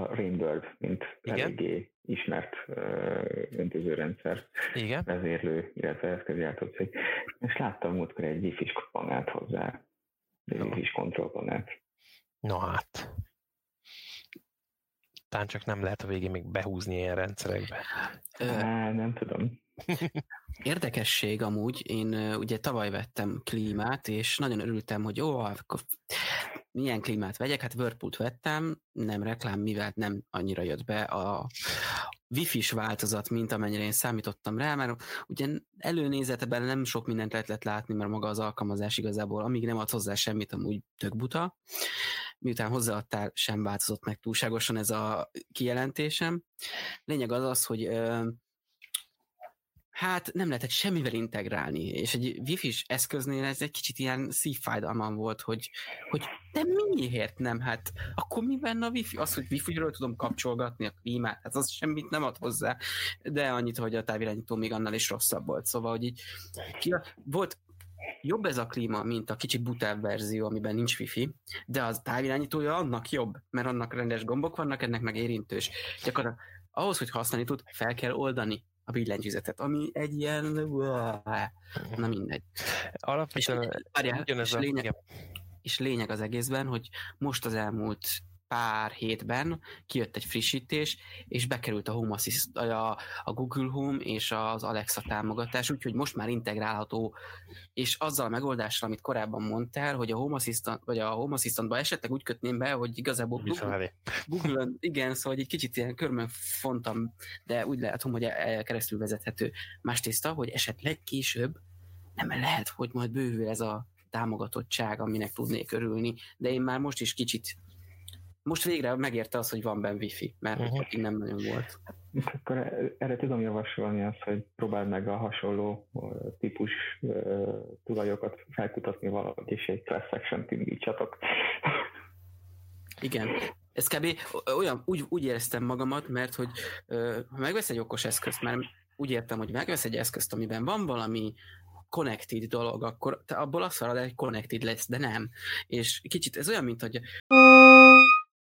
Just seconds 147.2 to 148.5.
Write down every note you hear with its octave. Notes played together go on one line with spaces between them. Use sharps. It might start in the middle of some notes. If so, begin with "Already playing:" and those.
C4 D#6